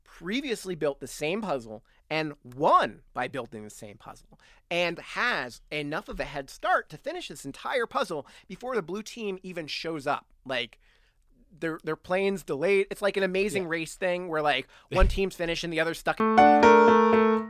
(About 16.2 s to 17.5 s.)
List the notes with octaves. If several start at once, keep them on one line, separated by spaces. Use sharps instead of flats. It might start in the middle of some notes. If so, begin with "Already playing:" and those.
Already playing: A3
D4 F#5
A3 A#4
A3
A3